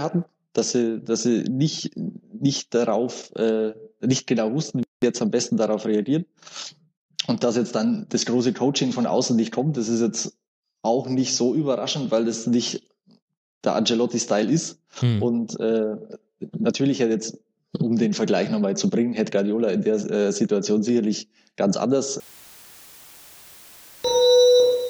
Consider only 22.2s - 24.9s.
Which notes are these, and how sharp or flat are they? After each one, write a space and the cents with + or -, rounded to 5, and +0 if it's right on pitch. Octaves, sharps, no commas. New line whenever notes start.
B4 +0 A#5 +0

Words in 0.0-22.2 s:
hatten, dass sie, dass sie nicht, nicht darauf, äh, nicht genau wussten, wie sie jetzt am besten darauf reagieren. Und dass jetzt dann das große Coaching von außen nicht kommt, das ist jetzt auch nicht so überraschend, weil das nicht der Angelotti-Style ist. Hm. Und äh, natürlich hätte jetzt, um den Vergleich nochmal zu bringen, hätte Guardiola in der äh, Situation sicherlich ganz anders